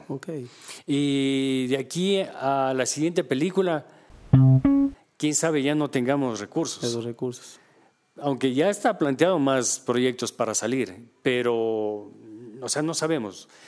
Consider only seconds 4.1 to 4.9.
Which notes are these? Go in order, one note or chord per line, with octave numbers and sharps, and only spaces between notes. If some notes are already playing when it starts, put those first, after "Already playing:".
C3
C#4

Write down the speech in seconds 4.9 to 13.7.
quién sabe, ya no tengamos recursos. Esos recursos. Aunque ya está planteado más proyectos para salir, pero, o sea, no sabemos.